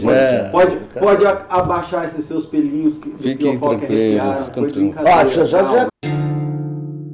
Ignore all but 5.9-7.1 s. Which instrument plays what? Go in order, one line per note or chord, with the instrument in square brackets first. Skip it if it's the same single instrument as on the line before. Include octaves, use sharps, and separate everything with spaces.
[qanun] D3 F3 D#4 F5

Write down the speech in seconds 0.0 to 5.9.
Pode, É. pode, pode abaixar esses seus pelinhos que Fiquem fiofoca tranquilos. Ó, já, já, já é calma.